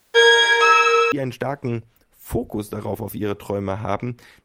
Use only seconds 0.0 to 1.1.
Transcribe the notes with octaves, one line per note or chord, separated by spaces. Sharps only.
A#4 G#6
E6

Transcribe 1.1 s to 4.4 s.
die einen starken Fokus darauf auf ihre Träume haben,